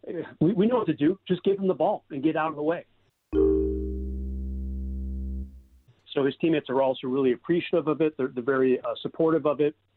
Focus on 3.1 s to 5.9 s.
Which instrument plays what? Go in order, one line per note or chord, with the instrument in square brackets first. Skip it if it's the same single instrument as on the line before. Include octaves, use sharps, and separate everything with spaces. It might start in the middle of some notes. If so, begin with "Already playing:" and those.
[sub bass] C2 [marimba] D#4 G4 A4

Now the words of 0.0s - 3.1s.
we, "We know what to do. Just give him the ball and get out of the way."